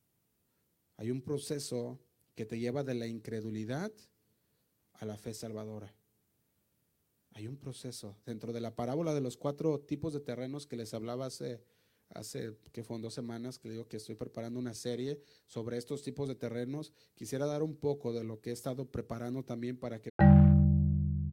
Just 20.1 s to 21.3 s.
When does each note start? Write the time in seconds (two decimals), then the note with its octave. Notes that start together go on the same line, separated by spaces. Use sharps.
20.19 E2 D3 G3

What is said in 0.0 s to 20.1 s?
Hay un proceso que te lleva de la incredulidad a la fe salvadora. Hay un proceso. Dentro de la parábola de los cuatro tipos de terrenos que les hablaba hace, hace que fueron dos semanas, que digo que estoy preparando una serie sobre estos tipos de terrenos, quisiera dar un poco de lo que he estado preparando también para que